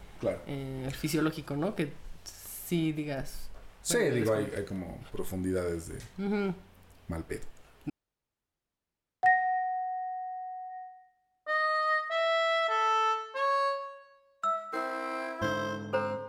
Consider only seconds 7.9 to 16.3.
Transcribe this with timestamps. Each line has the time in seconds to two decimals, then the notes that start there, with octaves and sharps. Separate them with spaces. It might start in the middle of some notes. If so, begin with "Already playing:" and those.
9.23 F#5 A#6
11.47 D#5
12.11 E5
12.69 A4
13.35 C#5
14.43 E5 E6
14.73 C4 E4 A#4
15.42 G#2 D3 C5
15.93 C4 A4 C5 A#5